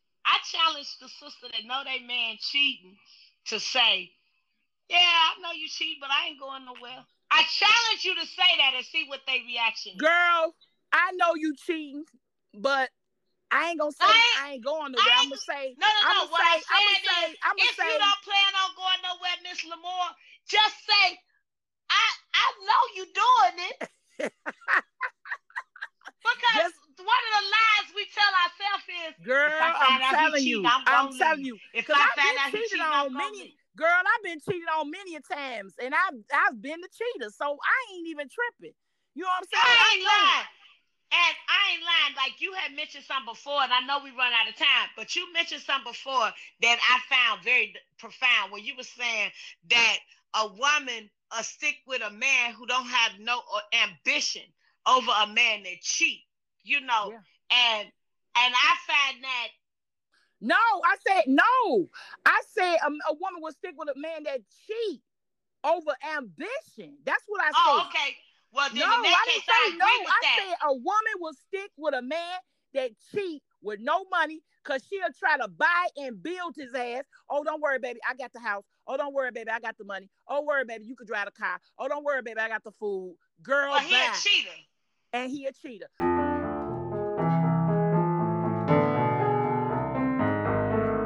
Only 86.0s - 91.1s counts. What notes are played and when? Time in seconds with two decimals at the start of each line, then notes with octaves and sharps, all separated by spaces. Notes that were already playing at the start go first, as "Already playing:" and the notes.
Already playing: F2 F3
86.16 D4
86.41 D2
86.67 E1
86.92 G#3
87.17 C3 E3
87.42 C2
87.67 G#3
87.92 F3
88.19 A2
88.43 A2
88.68 D3 B3
88.94 B2
89.19 G#4
89.44 B2
89.69 C2
89.95 C4
90.19 G#2
90.45 G#1
90.71 A3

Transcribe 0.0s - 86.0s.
I challenge the sister that know they man cheating to say, "Yeah, I know you cheat, but I ain't going nowhere." I challenge you to say that and see what they reaction is. Girl, I know you cheating, but I ain't gonna say I I ain't- ain't, going nowhere. I I'm gonna say No, no, no. What say- I'm saying say- is, I'ma if say- you don't plan on going nowhere, Miss La'Mour, just say, "I I know you doing it." Because Just- one of the lies we tell ourselves is, girl, If I find I'm telling you, I'm I'm telling you. if I I've find been out he cheated cheating, on I'm many- Girl, I've been cheated on many a times, and I've I've been the cheater, so I ain't even tripping. You know what I'm saying? I ain't lying. And I ain't lying. Like you had mentioned something before, and I know we run out of time, but you mentioned something before that I found very profound where you were saying that a woman uh, stick with a man who don't have no uh, ambition over a man that cheat. You know, Yeah. and and I find that No, I said no. I said a, a woman will stick with a man that cheat over ambition. That's what I said. oh said. okay. Well, no, I didn't I say no. I that. said a woman will stick with a man that cheat with no money because she'll try to buy and build his ass. Oh, don't worry, baby. I got the house. Oh, don't worry, baby. I got the money. Oh, worry, baby. You could drive the car. Oh, don't worry, baby. I got the food. Girl, Well, he a cheater. and he a cheater.